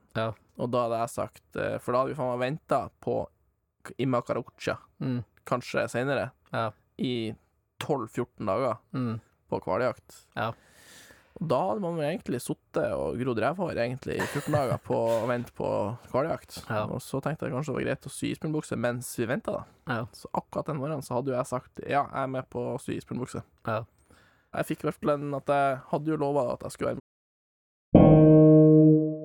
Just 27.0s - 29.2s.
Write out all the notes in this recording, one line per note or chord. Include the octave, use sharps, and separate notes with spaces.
D#3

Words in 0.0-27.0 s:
Ja. Og da hadde jeg sagt uh, For da hadde vi faen meg venta på Imakarucha, Mm, kanskje seinere, ja. i 12-14 dager Mm, på hvaljakt. Ja. Og da hadde man egentlig sittet og grodd revhår egentlig i 14 dager på å vente på hvaljakt. Ja. Og så tenkte jeg kanskje det var greit å sy isbjørnbukse mens vi venta, da. ja. Så akkurat den morgenen så hadde jo jeg sagt ja, jeg er med på å sy isbjørnbukse. Ja. Jeg fikk i hvert fall en at jeg hadde jo lova at jeg skulle være